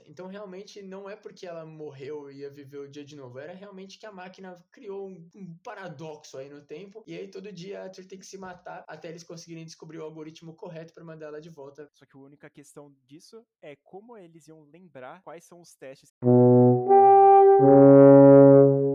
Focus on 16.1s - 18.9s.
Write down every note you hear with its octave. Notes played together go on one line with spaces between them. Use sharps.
B2
G4
C#3